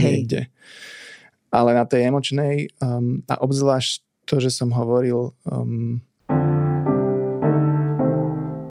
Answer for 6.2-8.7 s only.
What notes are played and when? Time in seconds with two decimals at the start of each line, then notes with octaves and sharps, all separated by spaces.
6.29 F2 D3 F3
6.86 C3 G3 D4 G4
7.42 D3 A3 D#4 A4
7.99 C2 C3 D#3 A3 C4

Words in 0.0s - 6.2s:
niekde. Ale na tej emočnej um, a obzvlášť to, že som hovoril, um,